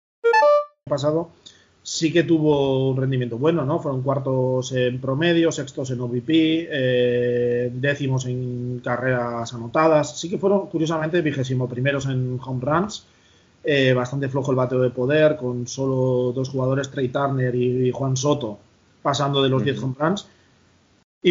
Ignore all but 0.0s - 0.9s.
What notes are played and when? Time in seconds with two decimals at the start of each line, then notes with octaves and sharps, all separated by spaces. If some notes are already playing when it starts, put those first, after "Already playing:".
0.25 A#4
0.33 A5
0.42 D5